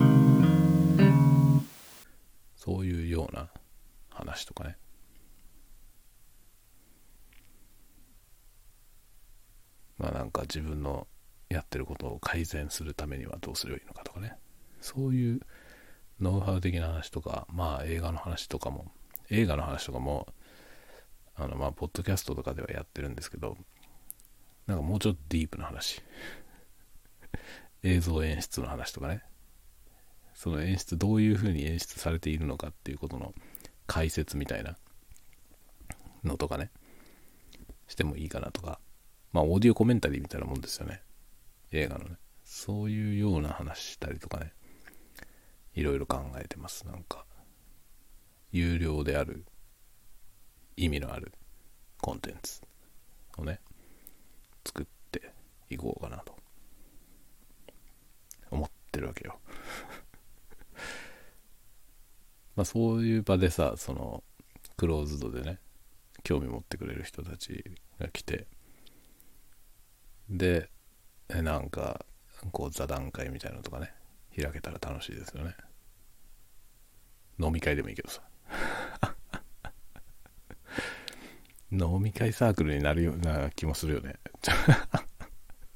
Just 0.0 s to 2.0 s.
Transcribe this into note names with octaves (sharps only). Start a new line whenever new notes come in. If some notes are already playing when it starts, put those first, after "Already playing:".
Already playing: C#2 C3 D#3
F2 D#3
D#2 C#3 G3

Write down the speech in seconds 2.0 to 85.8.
そういうような話とかね。まあなんか自分のやってることを改善するためにはどうすればいいのかとかね。そういうノウハウ的な話とか、まあ映画の話とかも、映画の話とかも、あのまあ、ポッドキャストとかではやってるんですけど、なんかもうちょっとディープな話。映像演出の話とかね。その演出、どういう風に演出されているのかっていうことの解説みたいなのとかね。してもいいかなとか。まあ、オーディオコメンタリーみたいなもんですよね。映画のね。そういうような話したりとかね。いろいろ考えてます。なんか、有料である、意味のあるコンテンツをね、作っていこうかなと、思ってるわけよ。まあそういう場でさ、その、クローズドでね、興味持ってくれる人たちが来て、で、なんか、こう座談会みたいなのとかね、開けたら楽しいですよね。飲み会でもいいけどさ。飲み会サークルになるような気もするよね。